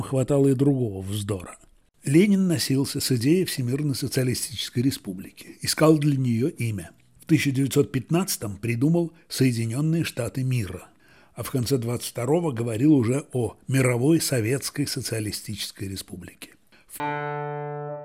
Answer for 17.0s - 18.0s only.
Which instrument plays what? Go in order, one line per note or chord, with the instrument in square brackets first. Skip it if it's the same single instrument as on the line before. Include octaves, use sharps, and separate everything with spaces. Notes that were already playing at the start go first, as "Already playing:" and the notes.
Already playing: [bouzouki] D3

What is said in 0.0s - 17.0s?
хватало и другого вздора. Ленин носился с идеей Всемирной социалистической республики, искал для нее имя. В 1915-м придумал Соединенные Штаты мира, а в конце 22-го говорил уже о мировой советской социалистической республике. В